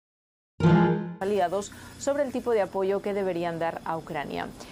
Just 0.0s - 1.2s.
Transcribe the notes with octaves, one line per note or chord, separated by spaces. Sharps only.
E3 F3 G#3 A#4